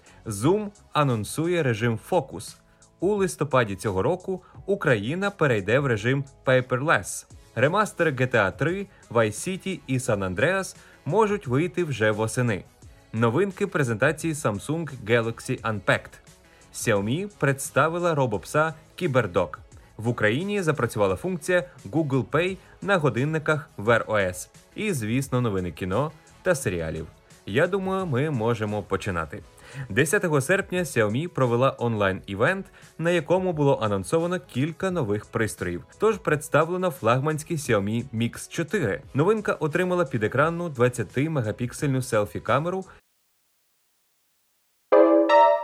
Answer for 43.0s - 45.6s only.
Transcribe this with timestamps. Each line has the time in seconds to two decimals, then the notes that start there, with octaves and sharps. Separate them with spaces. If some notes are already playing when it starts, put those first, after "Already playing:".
44.92 E4 G#4 C5 D5
45.29 D5 E5 A#5